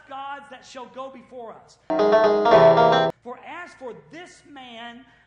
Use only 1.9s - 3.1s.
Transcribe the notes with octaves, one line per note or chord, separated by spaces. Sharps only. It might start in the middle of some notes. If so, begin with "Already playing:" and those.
Already playing: F#2 D#3
G#3
A3
G#3
A#3
E2 C3 E3 A3
A#3
C4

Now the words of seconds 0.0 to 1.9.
gods that shall go before us.